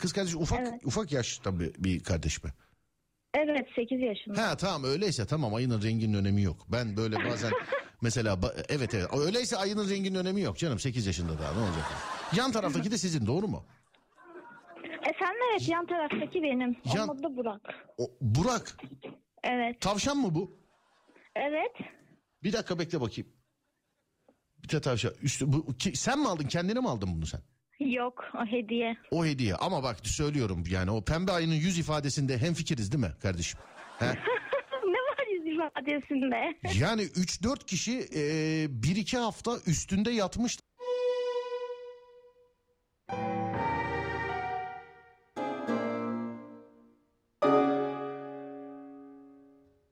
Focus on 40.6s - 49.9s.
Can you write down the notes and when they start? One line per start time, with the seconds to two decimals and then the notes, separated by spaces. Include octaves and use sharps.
40.82 B4
43.09 A2 F#3 B4 G5
43.53 D#1 E2 C#3 G4 A#4
44.28 F#5 F6
45.36 C#3 C4 D4 E4 G#4
45.67 A#2 A#3 D4 C5 D5 E5
47.42 C#3 F#4 G#4 D5 D#6